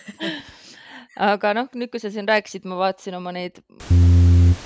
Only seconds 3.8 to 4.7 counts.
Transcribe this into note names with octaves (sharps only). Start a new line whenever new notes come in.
F2